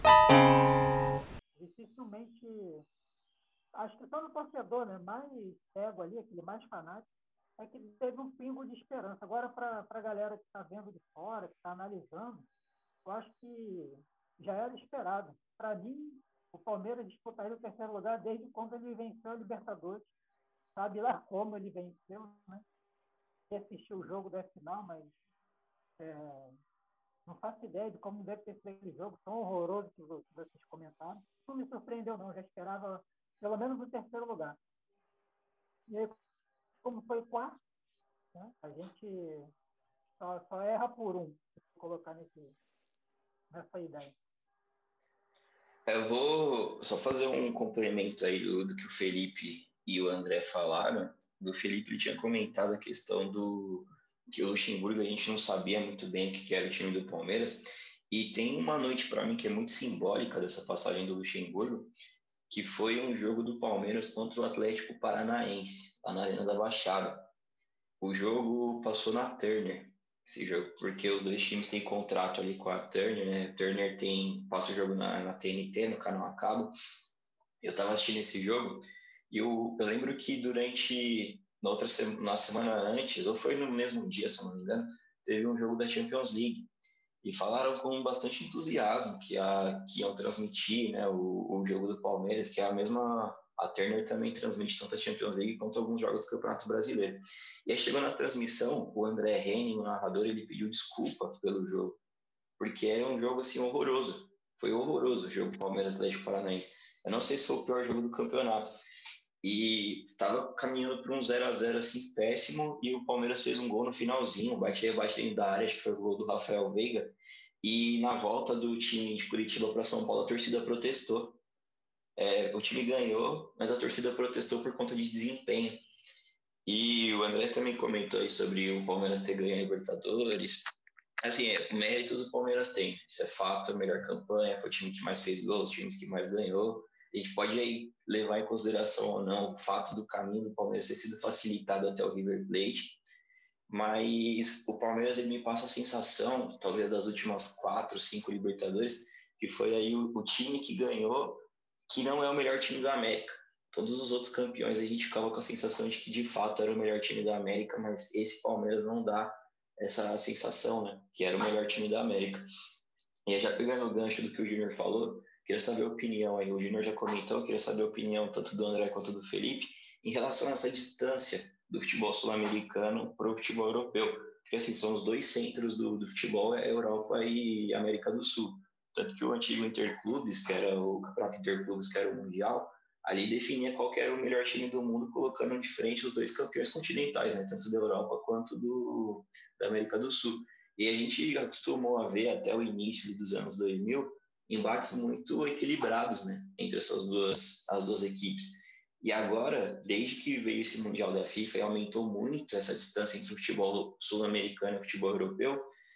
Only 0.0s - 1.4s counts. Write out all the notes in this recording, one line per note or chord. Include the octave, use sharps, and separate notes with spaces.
D#5 A5 B5
C#3 C4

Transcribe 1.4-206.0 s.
dificilmente. Acho que só no torcedor né, mais cego ali, aquele mais fanático, é que teve um pingo de esperança. Agora, para a galera que está vendo de fora, que está analisando, eu acho que já era esperado. Para mim, o Palmeiras disputaria o terceiro lugar desde quando ele venceu a Libertadores. Sabe lá como ele venceu, né? Assistiu o jogo da final, mas é, não faço ideia de como deve ter sido aquele jogo tão horroroso que vocês comentaram. Não me surpreendeu, não. Já esperava pelo menos o terceiro lugar. E aí, como foi quarto, né? a gente só, só erra por um, colocar nesse, ideia. Eu vou só fazer um complemento aí do, do que o Felipe e o André falaram. Do Felipe, ele tinha comentado a questão do que o Luxemburgo a gente não sabia muito bem o que era o time do Palmeiras. E tem uma noite para mim que é muito simbólica dessa passagem do Luxemburgo, que foi um jogo do Palmeiras contra o Atlético Paranaense, lá na Arena da Baixada. O jogo passou na Turner, esse jogo, porque os dois times têm contrato ali com a Turner, né? A Turner tem, passa o jogo na, na TNT, no canal a cabo. Eu estava assistindo esse jogo e eu, eu lembro que durante, na outra na semana antes, ou foi no mesmo dia, se não me engano, teve um jogo da Champions League. E falaram com bastante entusiasmo que, a, que iam transmitir né, o, o jogo do Palmeiras, que é a mesma a Turner também transmite tanto a Champions League quanto alguns jogos do Campeonato Brasileiro. E aí chegou na transmissão, o André Henning, o narrador, ele pediu desculpa pelo jogo, porque é um jogo assim horroroso. Foi horroroso o jogo Palmeiras Atlético Paranaense. Eu não sei se foi o pior jogo do campeonato. E estava caminhando para um 0 a 0 assim péssimo e o Palmeiras fez um gol no finalzinho, bate rebate dentro da área, acho que foi o gol do Rafael Veiga. E na volta do time de Curitiba para São Paulo, a torcida protestou é, o time ganhou, mas a torcida protestou por conta de desempenho. E o André também comentou aí sobre o Palmeiras ter ganho a Libertadores. Assim, é, méritos o Palmeiras tem, isso é fato, a melhor campanha, foi o time que mais fez gols, os times que mais ganhou. A gente pode aí levar em consideração ou não o fato do caminho do Palmeiras ter sido facilitado até o River Plate, mas o Palmeiras ele me passa a sensação, talvez das últimas quatro, cinco Libertadores, que foi aí o, o time que ganhou que não é o melhor time da América. Todos os outros campeões a gente ficava com a sensação de que de fato era o melhor time da América, mas esse Palmeiras não dá essa sensação, né? Que era o melhor time da América. E já pegando o gancho do que o Júnior falou, queria saber a opinião aí. O Júnior já comentou, queria saber a opinião tanto do André quanto do Felipe em relação a essa distância do futebol sul-americano para o futebol europeu. Porque assim, são os dois centros do, do futebol, é Europa e América do Sul. Tanto que o antigo Interclubes, que era o Campeonato Interclubes, que era o Mundial, ali definia qual era o melhor time do mundo, colocando de frente os dois campeões continentais, né? tanto da Europa quanto do, da América do Sul. E a gente acostumou a ver até o início dos anos 2000 embates muito equilibrados né? entre essas duas, as duas equipes. E agora, desde que veio esse Mundial da FIFA aumentou muito essa distância entre o futebol sul-americano e o futebol europeu,